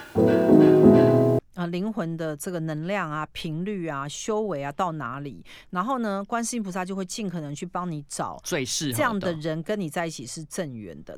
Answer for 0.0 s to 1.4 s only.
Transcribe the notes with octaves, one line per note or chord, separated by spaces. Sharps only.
A2 F#3 B3 E4
D#3 G#3 C4 D#4 F#4
B2 G#3 C4 E4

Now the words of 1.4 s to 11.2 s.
啊，灵魂的这个能量啊、频率啊、修为啊到哪里？然后呢，观世音菩萨就会尽可能去帮你找最适合这样的人跟你在一起是正缘的。